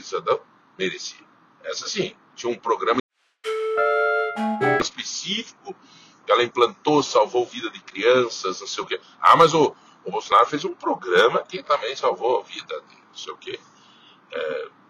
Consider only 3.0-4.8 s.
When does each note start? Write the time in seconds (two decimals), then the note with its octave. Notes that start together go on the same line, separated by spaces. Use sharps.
3.45 A4
3.78 D5 F5 E6 F6
4.36 A3 G#5
4.61 C3 D4 E4 G4 G#4 D5 F#5 G5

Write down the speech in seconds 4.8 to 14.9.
específico que ela implantou, salvou vida de crianças, não sei o quê. Ah, mas o, o Bolsonaro fez um programa que também salvou a vida de não sei o quê. É,